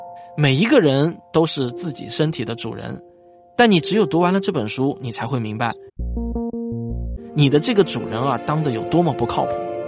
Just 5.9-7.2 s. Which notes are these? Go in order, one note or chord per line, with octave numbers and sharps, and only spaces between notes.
A#1
A#3
A#3
A#3
A#2
A#1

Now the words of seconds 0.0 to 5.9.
每一个人都是自己身体的主人，但你只有读完了这本书，你才会明白